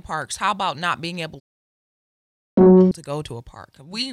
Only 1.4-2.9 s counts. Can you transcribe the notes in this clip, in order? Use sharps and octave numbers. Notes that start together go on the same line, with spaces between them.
F#3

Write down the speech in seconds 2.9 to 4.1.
to go to a park? We